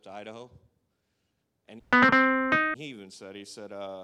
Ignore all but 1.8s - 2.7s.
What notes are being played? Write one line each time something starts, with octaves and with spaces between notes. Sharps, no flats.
B3
C4
C4
D#4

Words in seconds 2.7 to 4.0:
he even said, he said, uh,